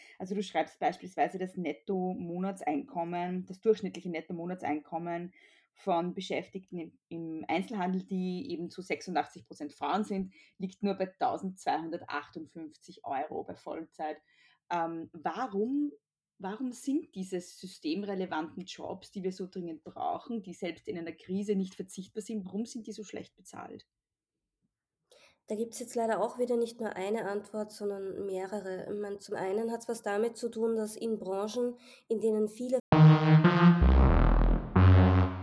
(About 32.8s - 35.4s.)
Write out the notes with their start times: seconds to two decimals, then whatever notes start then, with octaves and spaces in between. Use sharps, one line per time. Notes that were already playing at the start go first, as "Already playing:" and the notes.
32.92 D#3
33.44 F3
33.81 C2
34.09 E1
34.76 F#2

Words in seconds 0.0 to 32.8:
Also du schreibst beispielsweise das Netto-Monatseinkommen, das durchschnittliche Netto-Monatseinkommen von Beschäftigten im, im Einzelhandel, die eben zu 86 Prozent Frauen sind, liegt nur bei 1258 Euro bei Vollzeit. Ähm, warum Warum sind diese systemrelevanten Jobs, die wir so dringend brauchen, die selbst in einer Krise nicht verzichtbar sind, warum sind die so schlecht bezahlt? Da gibt es jetzt leider auch wieder nicht nur eine Antwort, sondern mehrere. meine, zum einen hat es was damit zu tun, dass in Branchen, in denen viele